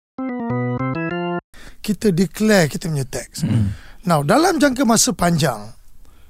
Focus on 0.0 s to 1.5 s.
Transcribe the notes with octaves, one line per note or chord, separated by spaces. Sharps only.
C4
B3
A#3
B2 B3
C3 C4
E3 E4
F3 F4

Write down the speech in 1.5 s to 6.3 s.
kita declare kita punya tax. Hmm. Now, dalam jangka masa panjang,